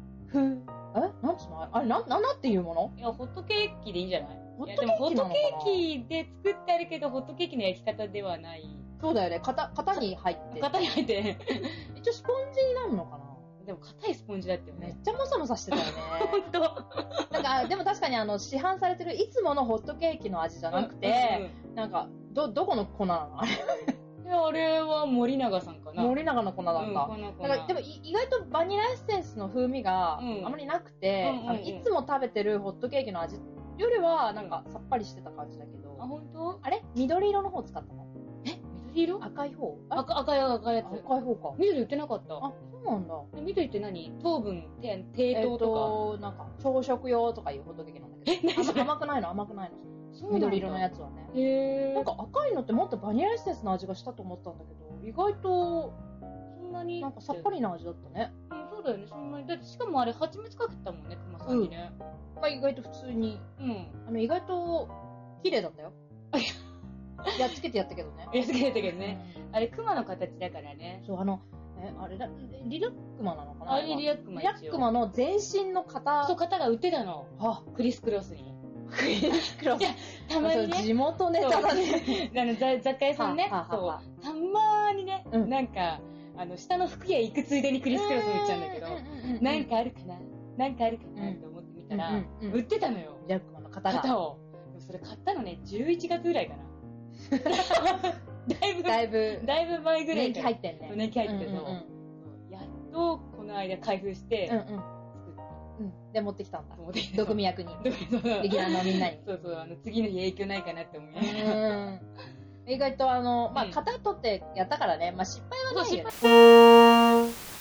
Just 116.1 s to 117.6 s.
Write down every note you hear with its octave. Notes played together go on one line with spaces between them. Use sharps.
A#3 A#4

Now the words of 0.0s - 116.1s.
風。え？なんつうの？あれなん、なんだっていうもの？いや、ホットケーキでいいんじゃない？ホットいやでもホットケーキなのかな？ケーキで作ってあるけど、ホットケーキの焼き方ではない。そうだよね。型、型に入って。型に入って。一応スポンジになるのかな？でも硬いスポンジだったよね。めっちゃもさもさしてたよね。ほんと。なんか、でも確かにあの、市販されてるいつものホットケーキの味じゃなくて、なんか、ど、どこの粉なの？あれや、あれは森永さんかな。森永の粉なんだ。うん、この子なんかでもい意外とバニラエッセンスの風味があうんまりなくて、うんうんうんあのいつも食べてるホットケーキの味よりはなんかさっぱりしてた感じだけど、あ、ほんとあれ？緑色の方使ったの？え？緑色？赤い方？あ？赤、赤い赤いやつ。赤い方か。緑売ってなかった？あ、そうなんだ。で緑って何？糖分、低低えっ、糖とと、なんか、朝食用とかいうホットケーキなんだけど。え甘くないの？甘くないの？緑色のやつはね。へー。なんか赤いのってもっとバニラエッセンスの味がしたと思ったんだけど、意外と、そんなに。なんかさっぱりな味だったね。うん、そうだよね、そんなに。だって、しかもあれ、蜂蜜かけてたもんね、熊さんにね。まあ意外と普通に、うん。あの意外と、綺麗だったよ。やっつけてやったけどね。やつけてたけどね。うんあれ、熊の形だからね。そう、あの、え、あれだ、リラックマなのかなあれ、リラックマリラックマの全身の型。そう、型が売ってたの。あ、クリスクロスに。クリスクロス。たまにね。地元ネタだね。あの、雑雑貨屋さんね。そう。たまーにね、うんなんか、あの、下の服屋行くついでにクリスクロス売っちゃうんだけど、どなんかあるかな？なんかあるかな？と思ってみたら、売ってたのよ。リラックマの型が。型を。でもそれ買ったのね、11月ぐらいかな。だいぶ、だいぶ、だいぶ前ぐらい年季入ってんね。年季入ってるやっと、この間開封して、うん。うんで、持ってきたんだ毒味役に。劇団のみんなに。そうそう、あの、次の日影響ないかなって思いながら。うん。意外とあの、まあ、うん型取ってやったからね、まあ、失敗はそう、失ないよね。